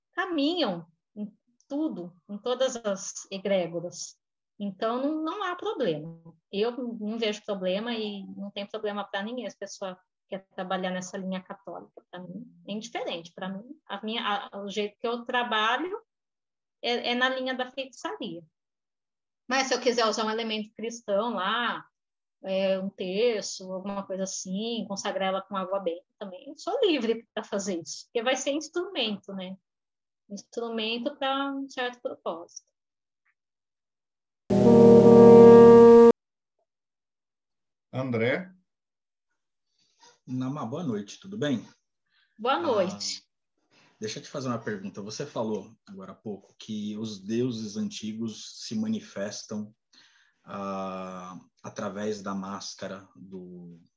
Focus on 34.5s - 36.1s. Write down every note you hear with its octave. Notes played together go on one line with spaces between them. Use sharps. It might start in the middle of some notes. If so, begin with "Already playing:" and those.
Already playing: E2 B2 G3
A#3
A#3